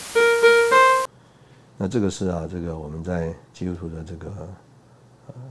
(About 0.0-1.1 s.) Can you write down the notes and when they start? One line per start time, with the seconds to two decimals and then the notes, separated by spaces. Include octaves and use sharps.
0.16 A#4
0.43 A#4
0.72 C5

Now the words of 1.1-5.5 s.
那这个是啊，这个我们在基督徒的这个呃